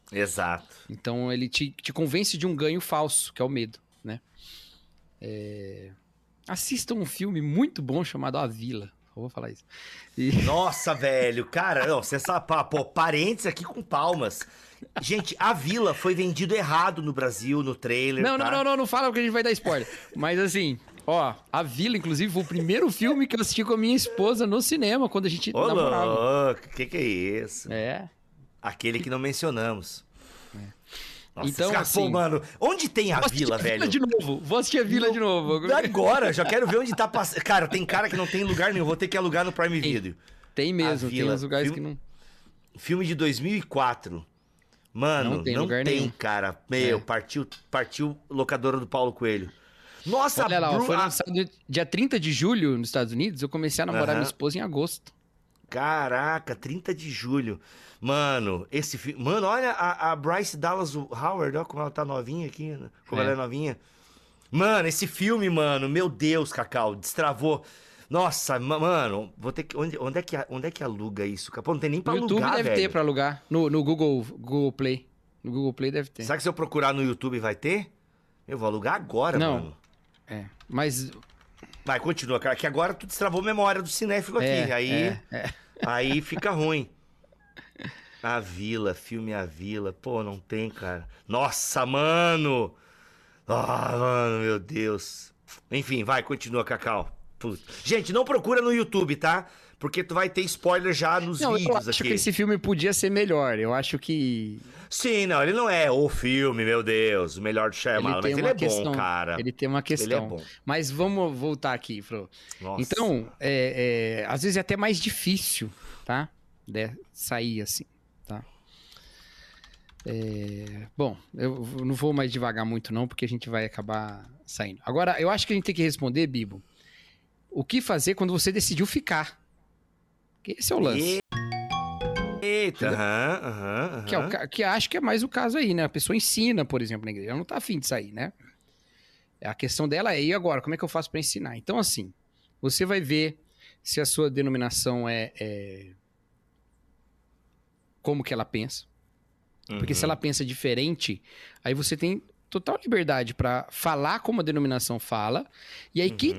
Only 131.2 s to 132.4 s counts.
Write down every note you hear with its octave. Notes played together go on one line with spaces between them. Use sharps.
A#2 C#6 G#6 A#6
F#5
E2 G5 C#6
A1 D#3 B4 G#5
F2 G#3 C6 G6 C#7